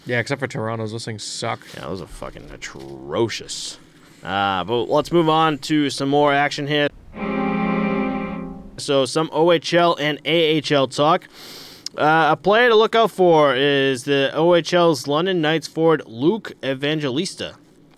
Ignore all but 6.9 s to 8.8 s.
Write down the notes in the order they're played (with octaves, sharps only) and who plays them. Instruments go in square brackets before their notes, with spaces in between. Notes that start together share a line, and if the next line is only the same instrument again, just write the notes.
[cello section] F3 G3 G#3 C4 C#4 G4